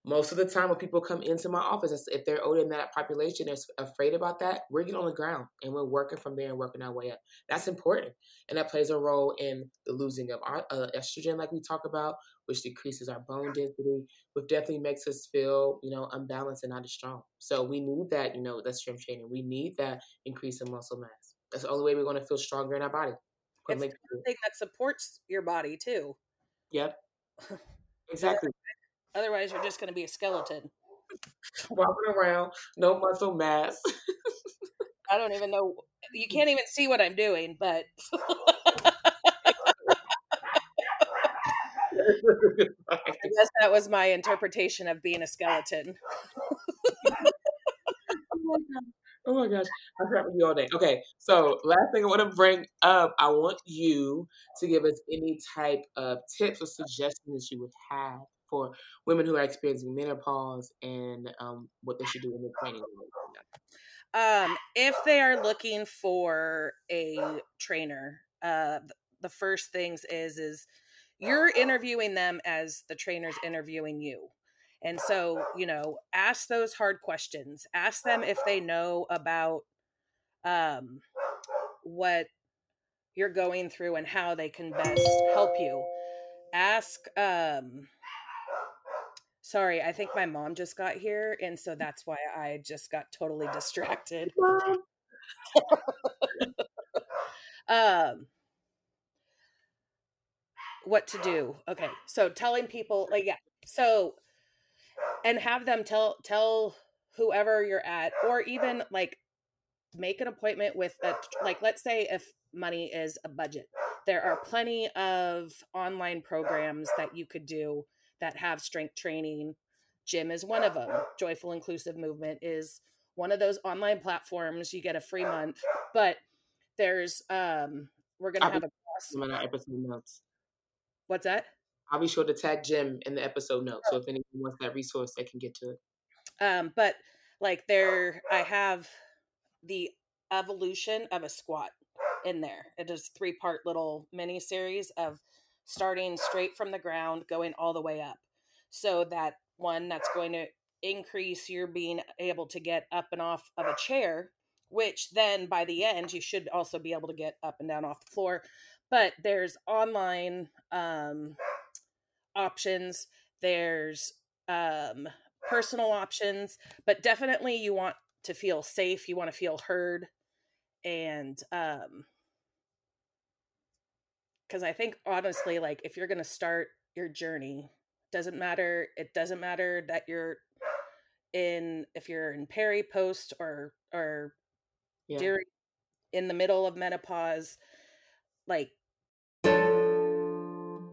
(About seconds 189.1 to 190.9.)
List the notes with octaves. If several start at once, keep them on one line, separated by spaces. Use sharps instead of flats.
F3 D4 A4 C#5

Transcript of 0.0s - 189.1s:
most of the time when people come into my office, if they're older than that population, they're afraid about that, we're getting on the ground and we're working from there and working our way up. That's important. And that plays a role in the losing of our, uh, estrogen, like we talk about, which decreases our bone density, which definitely makes us feel, you know, unbalanced and not as strong. So we need that, you know, that strength training. We need that increase in muscle mass. That's the only way we're going to feel stronger in our body. It's the thing that supports your body too. Yep. Exactly. Otherwise, you're just going to be a skeleton. Walking around, no muscle mass. I don't even know. You can't even see what I'm doing, but. I guess that was my interpretation of being a skeleton. oh my gosh, I have with you all day. Okay, so last thing I want to bring up, I want you to give us any type of tips or suggestions you would have for women who are experiencing menopause and um, what they should do in their training. Um, if they are looking for a trainer, uh, the first things is is you're interviewing them as the trainer's interviewing you. And so, you know, ask those hard questions. Ask them if they know about um, what you're going through and how they can best help you. Ask um, Sorry, I think my mom just got here, and so that's why I just got totally distracted. um, what to do? Okay, so telling people, like, yeah, so, and have them tell tell whoever you're at, or even like make an appointment with a like. Let's say if money is a budget, there are plenty of online programs that you could do that have strength training. Gym is one of them. Joyful Inclusive Movement is one of those online platforms. You get a free month, but there's um we're gonna have a class. in our episode notes. What's that? I'll be sure to tag Gym in the episode notes. So if anyone wants that resource, they can get to it. Um, but like there, I have the evolution of a squat in there. It is three part little mini series of starting straight from the ground, going all the way up. So that one that's going to increase your being able to get up and off of a chair, which then by the end you should also be able to get up and down off the floor. But there's online um, options, there's um, personal options, but definitely you want to feel safe, you want to feel heard, and um, because I think honestly, like if you're gonna start your journey, doesn't matter. It doesn't matter that you're in if you're in peri, post, or or yeah. during in the middle of menopause. Like,